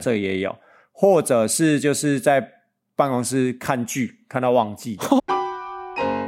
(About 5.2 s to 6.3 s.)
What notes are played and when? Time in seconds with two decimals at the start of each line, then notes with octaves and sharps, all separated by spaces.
5.28 F#4 G5 B5 D6
5.96 F#1 C5 A#5 D#7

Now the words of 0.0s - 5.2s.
这也有，或者是就是在办公室看剧看到忘记